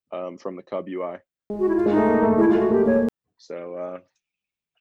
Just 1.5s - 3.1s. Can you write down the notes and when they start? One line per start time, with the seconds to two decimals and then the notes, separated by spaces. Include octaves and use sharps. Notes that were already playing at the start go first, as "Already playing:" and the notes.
Already playing: G#3
1.59 F#4
1.69 E4
1.76 F4
1.86 G#3
1.91 D#4
1.96 A3
2.06 A#3
2.23 A3
2.38 G#3 E4
2.49 F4
2.55 A3 F#4
2.70 A#3 G4
2.86 A#3 C#5